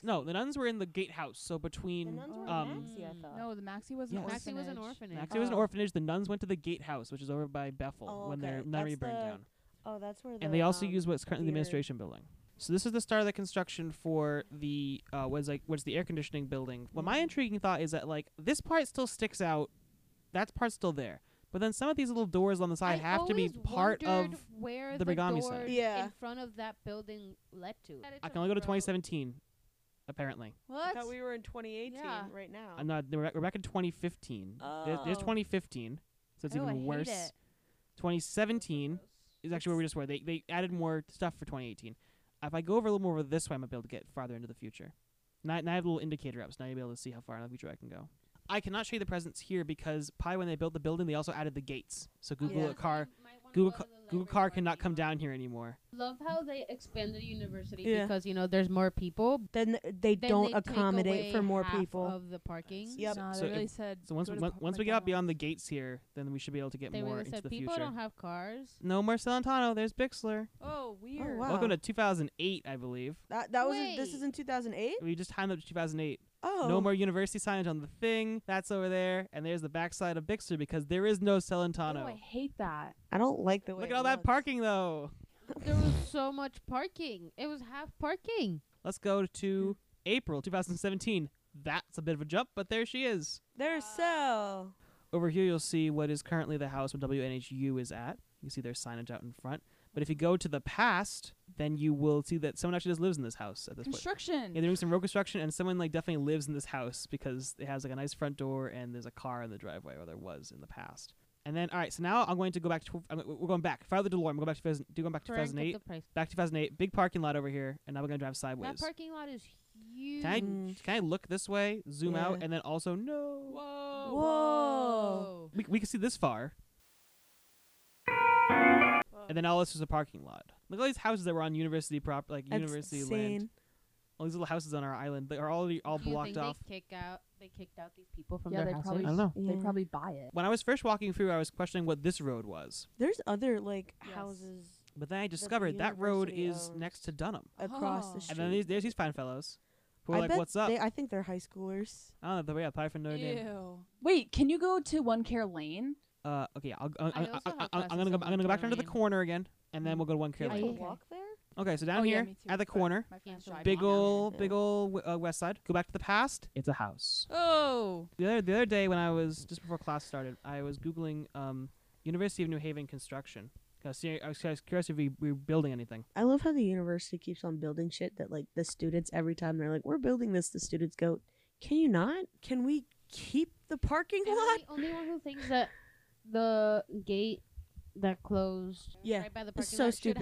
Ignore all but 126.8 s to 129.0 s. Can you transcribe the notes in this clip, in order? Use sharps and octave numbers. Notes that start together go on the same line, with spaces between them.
A#4 B4
B3 C#4 F4 F#4 F#5
D5 F5 G#5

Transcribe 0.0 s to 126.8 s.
Maxcy. No, the nuns were in the gatehouse. So the between nuns were um, in Maxcy, I thought. No, the Maxcy was an Yes. Maxcy was an orphanage. orphanage. Maxcy was an Oh. orphanage. The nuns went to the gatehouse, which is over by Bethel Oh, when their okay. nunnery That's burned the- down. Oh, that's where. The, and they also um, use what's currently the theater- administration building. So this is the start of the construction for the uh, was like what's the air conditioning building. Well, my intriguing thought is that like this part still sticks out, that part's still there, but then some of these little doors on the side I have to be part of. where the the, Bergami doors Yeah. in front of that building led to. I can only go to 2017, apparently. I What? thought we were in 2018 Yeah. right now. I'm not. We're back- we're back in 2015. There- There's Oh. 2015, so it's Oh, I even hate worse. it. 2017 is actually where we just were. They they added more stuff for 2018. If I go over a little more over this way, I might be able to get farther into the future. Now, now I have a little indicator up, so now you'll be able to see how far in the future I can go. I cannot show you the presents here because probably when they built the building, they also added the gates. So Google Yeah. a car, Google Google car cannot come down here anymore. Love how they expanded the university Yeah. because you know there's more people. then they Then don't they take accommodate away for more half people. of the parking. Yep. No, they So really if- said. So once we, once Pu- we get out uh, beyond the gates here, then we should be able to get They more really into said the people future. don't have cars. no more Celentano. There's Bixler. Oh, weird. Oh, wow. Welcome to 2008, I believe. that that was in- this is in 2008. We just timed up to 2008. Oh, No more university signage on the thing. That's over there. And there's the backside of Bixler because there is no Celentano. Oh, I hate that. I don't like the way. Look it at all that parking, though. There was so much parking. It was half parking. Let's go to April 2017. That's a bit of a jump, but there she is. There's uh, so. Over here, you'll see what is currently the house where WNHU is at. You see their signage out in front. But if you go to the past, then you will see that someone actually just lives in this house at this point. Construction. Yeah, they're doing some road construction, and someone like definitely lives in this house because it has like a nice front door and there's a car in the driveway, or there was in the past. And then, all right, so now I'm going to go back to I'm, we're going back farther DeLorean. We're going back to do going back to Frank, get 2008. the price. Back to 2008. Big parking lot over here, and now we're gonna drive sideways. That parking lot is huge. Can I can I look this way, zoom out, and then also no? Whoa. Whoa. We, we can see this far,